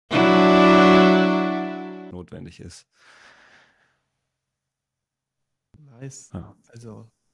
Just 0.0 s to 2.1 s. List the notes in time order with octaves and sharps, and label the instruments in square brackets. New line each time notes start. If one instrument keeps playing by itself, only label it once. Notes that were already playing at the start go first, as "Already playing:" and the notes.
[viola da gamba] F#3 D4 E4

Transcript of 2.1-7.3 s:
notwendig ist. Nice. Ja. Also,